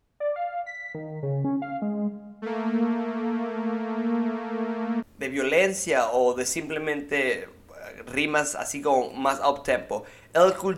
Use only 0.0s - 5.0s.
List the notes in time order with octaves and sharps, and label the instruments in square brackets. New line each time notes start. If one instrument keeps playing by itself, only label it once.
[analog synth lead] D5
F5
B6
D#3
C#3
C#4
F5
G#3
[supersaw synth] A3 A#3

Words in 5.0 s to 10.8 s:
violencia o de simplemente eh, rimas así como más up tempo. El Cool